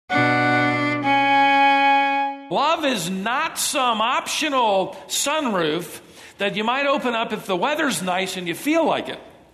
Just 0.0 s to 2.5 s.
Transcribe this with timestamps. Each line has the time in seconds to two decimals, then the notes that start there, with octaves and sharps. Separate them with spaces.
0.11 B2 D4 F#5
1.04 C#4 G#5